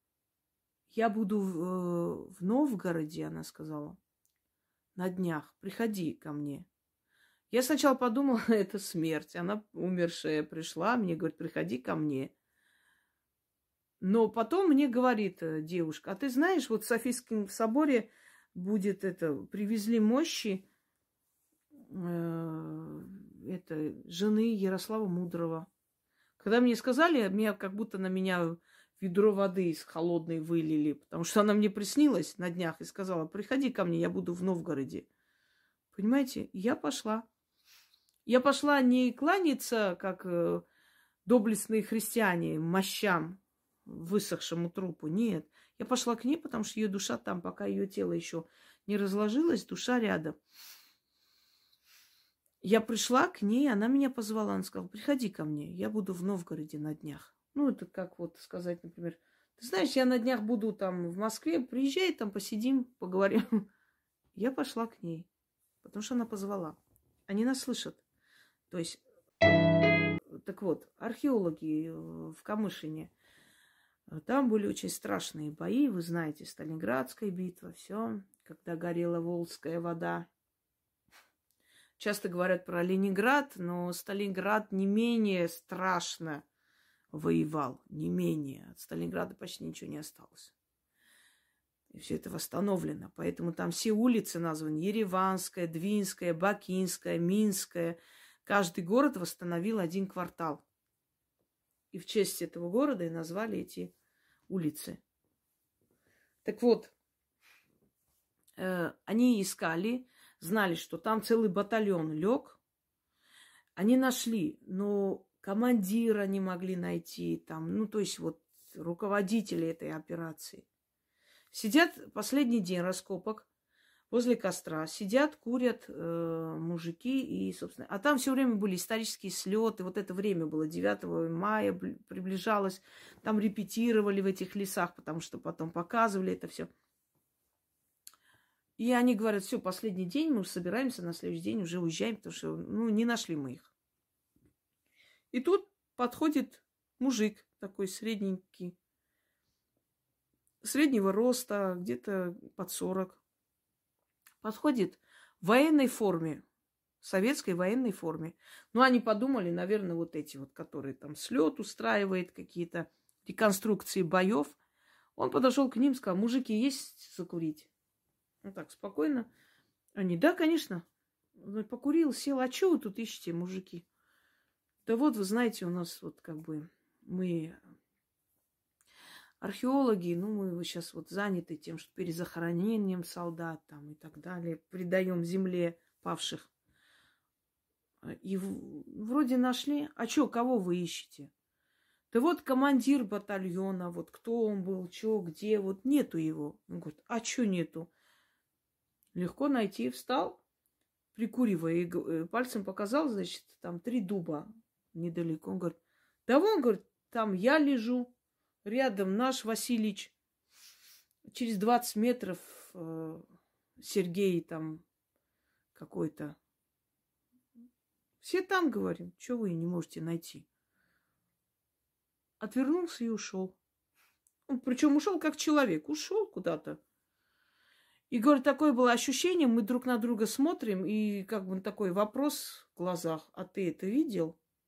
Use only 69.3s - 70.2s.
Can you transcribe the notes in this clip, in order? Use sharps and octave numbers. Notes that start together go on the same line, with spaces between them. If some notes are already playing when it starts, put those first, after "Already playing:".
G2 E3 E5
G#4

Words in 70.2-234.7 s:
так вот, археологи в Камышине, там были очень страшные бои, вы знаете, Сталинградская битва, все, когда горела Волжская вода. Часто говорят про Ленинград, но Сталинград не менее страшно воевал, не менее. От Сталинграда почти ничего не осталось. И все это восстановлено. Поэтому там все улицы названы. Ереванская, Двинская, Бакинская, Минская. Каждый город восстановил один квартал. И в честь этого города и назвали эти улицы. Так вот, э, они искали, знали, что там целый батальон лег. Они нашли, но командира не могли найти, там, ну, то есть вот руководители этой операции. Сидят последний день раскопок возле костра, сидят, курят э, мужики и, собственно, а там все время были исторические слеты, вот это время было 9 мая, приближалось, там репетировали в этих лесах, потому что потом показывали это все. И они говорят, все, последний день, мы собираемся, на следующий день уже уезжаем, потому что, ну, не нашли мы их. И тут подходит мужик такой средненький, среднего роста, где-то под 40. Подходит в военной форме, советской военной форме. Ну, они подумали, наверное, вот эти вот, которые там слет устраивает, какие-то реконструкции боев. Он подошел к ним, сказал, мужики, есть закурить? Ну так, спокойно. Они, да, конечно. Покурил, сел. А что вы тут ищете, мужики? Да вот, вы знаете, у нас вот как бы мы археологи, ну, мы сейчас вот заняты тем, что перезахоронением солдат там и так далее, придаем земле павших. И вроде нашли. А что, кого вы ищете? Да вот командир батальона, вот кто он был, что, где, вот нету его. Он говорит, а что нету? Легко найти. Встал, прикуривая, и э, пальцем показал, значит, там три дуба недалеко. Он говорит, да вон, говорит, там я лежу, рядом наш Васильич, через 20 метров э, Сергей там какой-то. Все там, говорим, что вы не можете найти. Отвернулся и ушел. Причем ушел как человек, ушел куда-то. И, говорит, такое было ощущение, мы друг на друга смотрим, и как бы такой вопрос в глазах, а ты это видел?